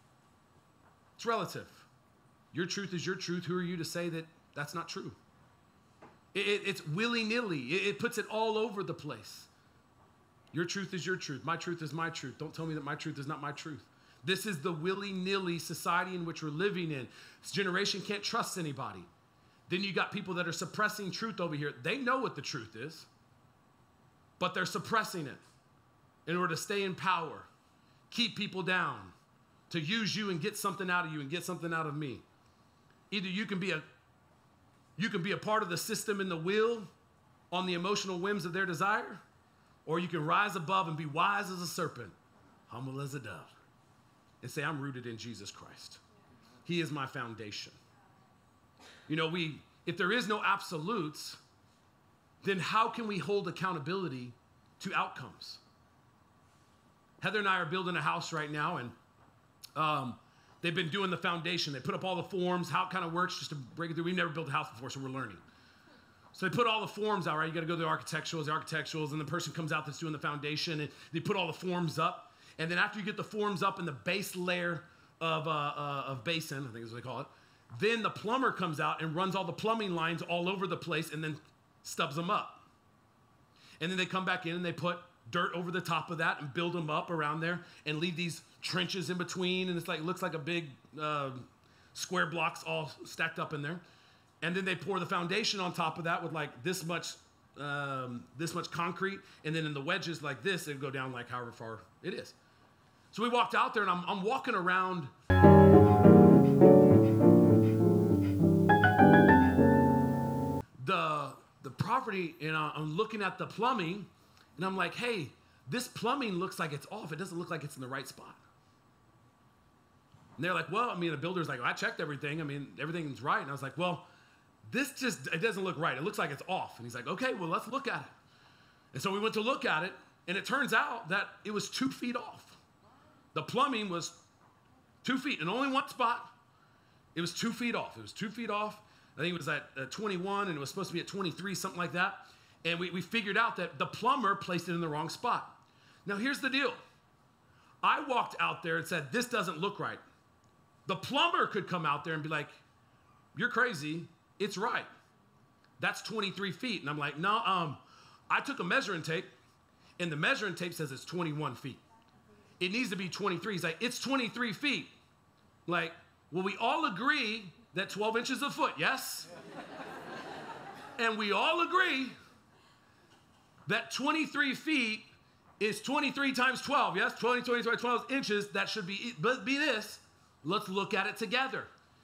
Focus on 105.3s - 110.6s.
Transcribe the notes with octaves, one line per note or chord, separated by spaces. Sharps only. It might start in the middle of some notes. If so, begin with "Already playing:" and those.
Already playing: F#2 G#5 G#6
D#3 G3
G#2
E3 G3 A#3
C#3
F#3 A3 D4
A2
F3 A#3 D4
A2
F3 G#3
G2
E3 G3
G#2 G#5 G#6
F#5 F#6
D#3 G3 B3 D4 G5 G6
G#5 G#6
F2 A5 A6
C#3 A#3 C#4